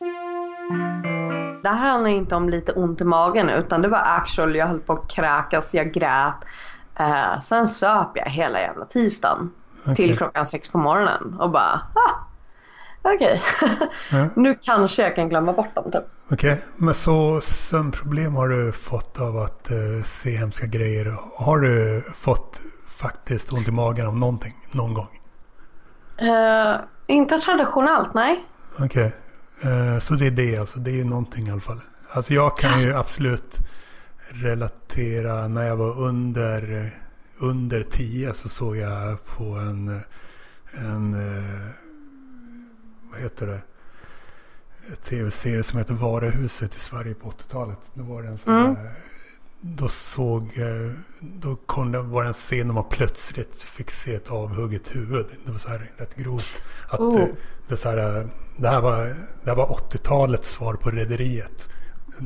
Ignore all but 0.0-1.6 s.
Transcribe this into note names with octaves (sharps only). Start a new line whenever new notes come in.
F4
F3 D4
E3 C5 D5
C#4 D5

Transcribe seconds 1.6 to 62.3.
Det här handlar inte om lite ont i magen utan det var actual. Jag höll på att kräkas, jag grät. Eh, sen söp jag hela jävla tisdagen. Okej. Till klockan sex på morgonen och bara... Ah, Okej, Ja. nu kanske jag kan glömma bort dem typ. Okej, men så sömnproblem har du fått av att eh, se hemska grejer. Har du fått faktiskt ont i magen av någonting någon gång? Eh, inte traditionellt, nej. Okej, så det är det alltså. Det är någonting i alla fall. Alltså jag kan ju absolut relatera. När jag var under, under 10 så såg jag på en, en eh, vad heter det? Tv-serie som heter Varuhuset i Sverige på 80-talet. Då var det en sån Mm. där, Då såg, eh, då kom det, var det en scen där man plötsligt fick se ett avhugget huvud. Det var så här rätt grovt. Att Oh. eh, det, så här, eh, det här var, det här var 80-talets svar på Rederiet.